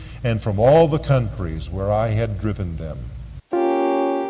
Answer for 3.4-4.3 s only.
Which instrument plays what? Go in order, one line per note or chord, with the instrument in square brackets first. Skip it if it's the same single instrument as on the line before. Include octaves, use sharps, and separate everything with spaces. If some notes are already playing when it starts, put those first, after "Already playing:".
[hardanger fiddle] A#3 G4 [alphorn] C#4 [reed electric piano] F4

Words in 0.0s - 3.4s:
and from all the countries where I had driven them.